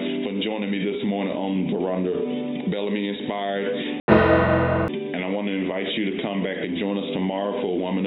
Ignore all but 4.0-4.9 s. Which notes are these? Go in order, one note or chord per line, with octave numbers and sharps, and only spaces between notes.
F1 C2 A3 B4 D#5